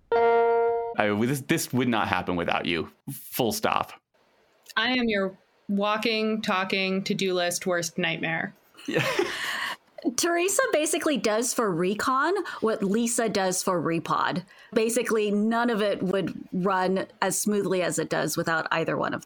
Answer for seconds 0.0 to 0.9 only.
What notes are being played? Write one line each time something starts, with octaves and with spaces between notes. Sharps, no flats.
A#4 F5